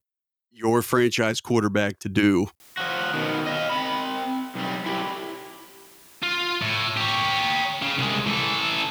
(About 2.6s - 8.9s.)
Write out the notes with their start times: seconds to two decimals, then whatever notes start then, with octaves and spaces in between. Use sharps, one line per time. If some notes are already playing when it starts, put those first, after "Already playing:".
2.77 F3 F#4
3.14 B2 D#3
3.46 D#5 F5
3.69 C4 B5
4.56 B1 G3
4.86 E4 G4
6.23 F4
6.62 A2
6.97 G4 C#5
7.82 C#3
7.98 C2 G#3
8.26 E3 A4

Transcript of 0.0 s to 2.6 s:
your franchise quarterback to do.